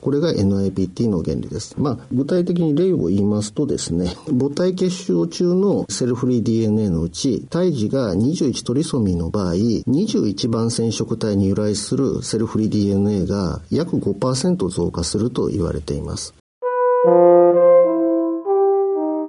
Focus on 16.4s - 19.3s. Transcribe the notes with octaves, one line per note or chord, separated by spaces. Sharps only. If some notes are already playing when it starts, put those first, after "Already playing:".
B4
F3
C5
E4
G4
D#4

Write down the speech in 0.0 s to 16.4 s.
これが NIPT の原理です。まあ、具体的に例を言いますとですね、母体結晶中のセルフリ DNA のうち、胎児が 21トリソミーの場合、21番染色体に由来するセルフリー DNA が約5%増加すると言われています。